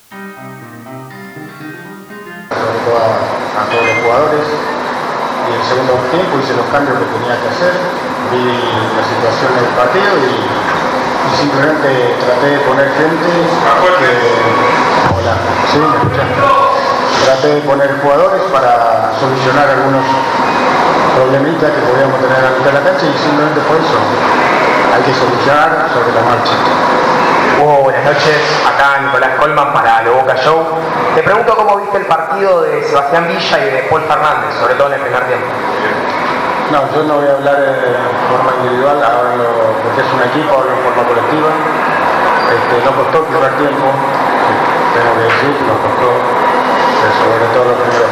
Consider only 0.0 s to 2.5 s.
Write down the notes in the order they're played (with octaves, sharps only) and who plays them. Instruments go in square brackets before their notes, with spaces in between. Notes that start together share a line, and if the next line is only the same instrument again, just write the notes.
[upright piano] G3 [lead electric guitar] D#4
[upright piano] C3
A#2
C3
[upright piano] G3 [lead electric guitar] F4
[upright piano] D#3 [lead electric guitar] C4
[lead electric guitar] C#4
[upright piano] D#3 [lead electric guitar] D#4
[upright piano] F3
G3
[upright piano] G#3 [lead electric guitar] D#4
[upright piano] F3 [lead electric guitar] F4